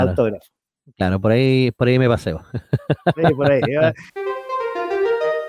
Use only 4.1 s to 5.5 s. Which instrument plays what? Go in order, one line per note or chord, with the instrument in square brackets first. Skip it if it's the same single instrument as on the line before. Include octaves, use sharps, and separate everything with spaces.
[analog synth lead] G4
C5
C5
A#4
F4
G4
A#4
D#5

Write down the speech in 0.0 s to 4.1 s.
un autógrafo. Claro, por ahí, por ahí me paseo. Sí, por ahí, ¿eh?